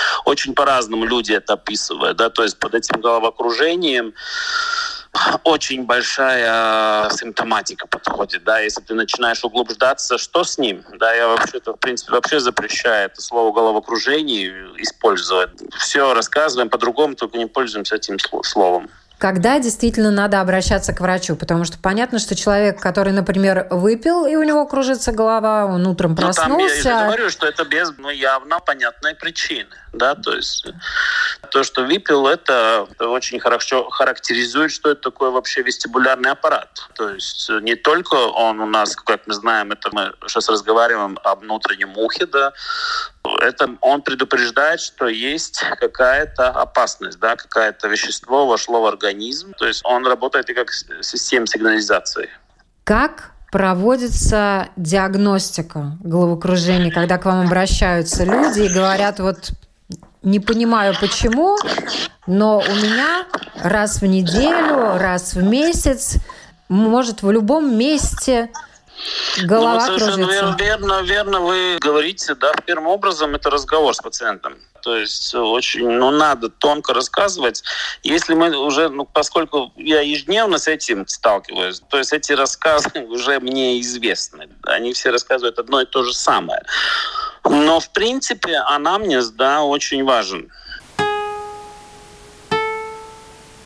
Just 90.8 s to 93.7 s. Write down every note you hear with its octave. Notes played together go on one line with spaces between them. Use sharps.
G#4
A4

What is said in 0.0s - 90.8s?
очень по-разному люди это описывают. Да? То есть под этим головокружением очень большая симптоматика подходит, да, если ты начинаешь углубляться, что с ним, да, я вообще-то, в принципе, вообще запрещаю это слово головокружение использовать. Все рассказываем по-другому, только не пользуемся этим словом когда действительно надо обращаться к врачу? Потому что понятно, что человек, который, например, выпил, и у него кружится голова, он утром проснулся. Ну, там я, говорю, что это без ну, явно понятной причины. Да? То есть то, что выпил, это, это очень хорошо характеризует, что это такое вообще вестибулярный аппарат. То есть не только он у нас, как мы знаем, это мы сейчас разговариваем об внутреннем ухе, да, это он предупреждает, что есть какая-то опасность, да, какое-то вещество вошло в организм. То есть он работает и как система сигнализации. Как проводится диагностика головокружения, когда к вам обращаются люди и говорят, вот не понимаю почему, но у меня раз в неделю, раз в месяц, может в любом месте Голова ну, кружится. Верно, верно, верно вы говорите, да, первым образом это разговор с пациентом. То есть очень, ну, надо тонко рассказывать. Если мы уже, ну, поскольку я ежедневно с этим сталкиваюсь, то есть эти рассказы уже мне известны. Они все рассказывают одно и то же самое. Но, в принципе, анамнез, да, очень важен.